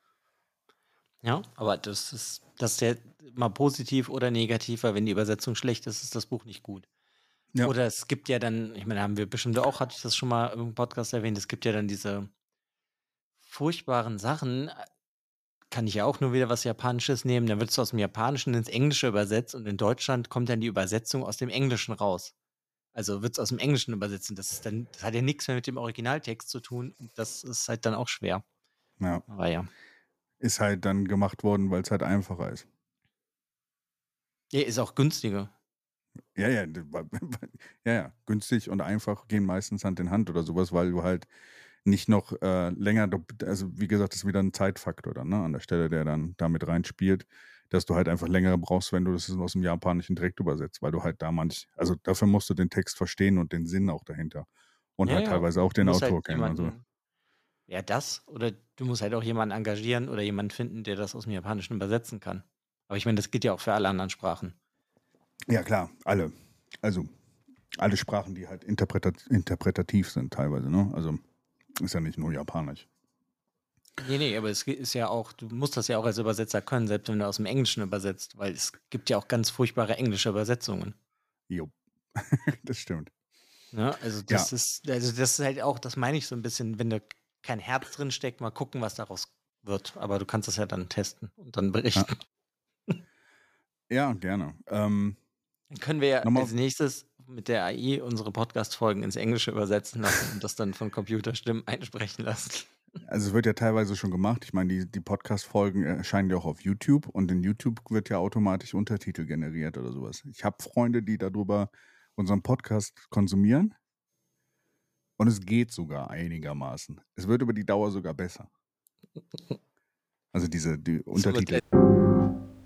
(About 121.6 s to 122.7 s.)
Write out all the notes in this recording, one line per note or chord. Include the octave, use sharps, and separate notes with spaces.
G#1 G2 F3 C4 G4